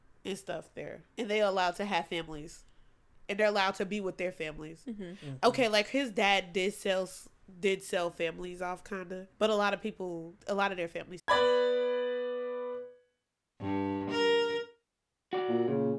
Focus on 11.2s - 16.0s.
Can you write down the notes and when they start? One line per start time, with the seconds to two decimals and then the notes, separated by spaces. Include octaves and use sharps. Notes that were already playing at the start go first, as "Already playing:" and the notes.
11.28 B3 D5 B5 G#6
13.60 G2
14.10 A#4
15.33 F#4 D5
15.49 A#2
15.68 A#2 C#3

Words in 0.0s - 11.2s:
and stuff there, and they're allowed to have families, and they're allowed to be with their families. Mm-hmm. Okay, like his dad did sell did sell families off, kinda, but a lot of people, a lot of their families